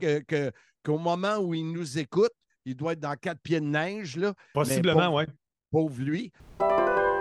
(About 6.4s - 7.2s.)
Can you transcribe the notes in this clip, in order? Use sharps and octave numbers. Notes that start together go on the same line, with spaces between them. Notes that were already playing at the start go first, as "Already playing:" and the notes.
G3 E5
D5
F4 C5
B4
G3 C5